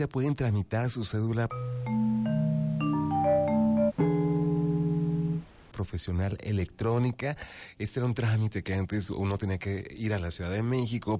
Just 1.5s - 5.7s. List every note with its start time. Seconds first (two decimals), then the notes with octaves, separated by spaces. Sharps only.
1.51 B2
1.86 A3
2.26 D#3
2.81 D4
2.93 F#2
3.11 G5
3.24 D5
3.48 A3
3.77 D5
3.98 E2 D3 G#4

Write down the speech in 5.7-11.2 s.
profesional electrónica. Este era un trámite que antes uno tenía que ir a la Ciudad de México